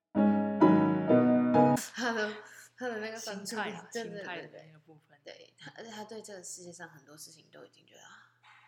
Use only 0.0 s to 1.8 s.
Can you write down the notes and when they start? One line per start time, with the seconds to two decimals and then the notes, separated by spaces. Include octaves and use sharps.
0.15 G#2 G#3 C#4
0.60 G#2 D#3 F#3 C#4 B5
1.08 B2 B3 D#4
1.54 C#3 B3 D#4 G#5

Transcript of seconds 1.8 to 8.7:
他的他的那个心态啊，，对对心态的那个部分。对，他而且他对这个世界上很多事情都已经觉得啊